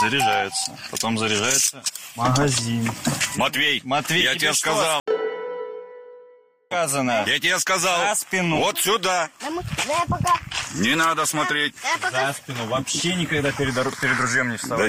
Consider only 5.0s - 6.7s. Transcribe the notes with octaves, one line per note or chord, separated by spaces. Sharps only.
A4 B4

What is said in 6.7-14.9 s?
Сказано? Я тебе сказал. За спину. Вот сюда. Не надо смотреть. За спину. Вообще никогда перед, перед ружьем не вставай.